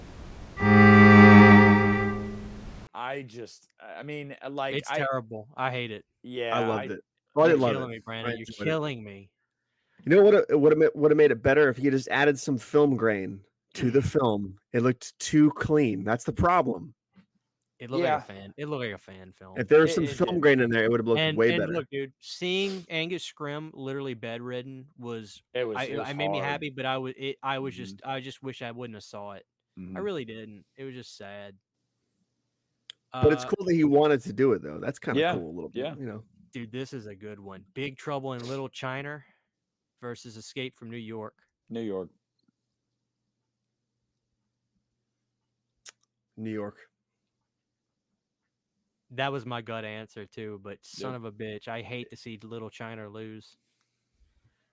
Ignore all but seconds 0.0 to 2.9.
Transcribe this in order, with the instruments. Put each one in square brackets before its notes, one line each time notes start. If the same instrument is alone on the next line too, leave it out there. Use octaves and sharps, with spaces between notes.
[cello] G#2 G4